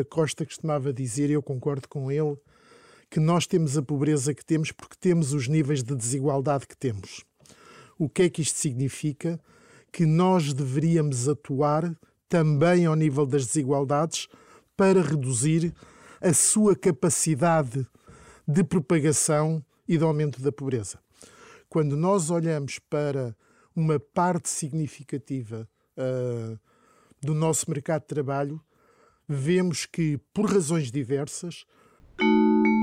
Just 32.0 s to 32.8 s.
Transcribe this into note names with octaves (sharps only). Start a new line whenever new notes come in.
A3 D#4 F#4
A3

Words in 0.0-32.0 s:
Costa costumava dizer, e eu concordo com ele, que nós temos a pobreza que temos porque temos os níveis de desigualdade que temos. O que é que isto significa? que nós deveríamos atuar também ao nível das desigualdades para reduzir a sua capacidade de propagação e de aumento da pobreza. Quando nós olhamos para uma parte significativa uh, do nosso mercado de trabalho, vemos que, por razões diversas,